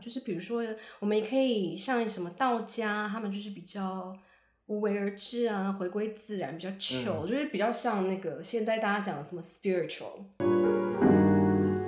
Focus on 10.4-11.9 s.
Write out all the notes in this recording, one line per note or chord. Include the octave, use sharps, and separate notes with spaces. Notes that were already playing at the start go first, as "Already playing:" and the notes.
Already playing: A#2 G3 A#3 D4 B4 C#5
G#4 A#4
G4
G2 D#3 G3 A#3 D#4 F#4 G#4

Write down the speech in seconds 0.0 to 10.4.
就是比如说，我们也可以像什么道家，他们就是比较 无为而治啊，回归自然，比较 chill，、嗯、就是比较像那个现在大家讲的什么 spiritual。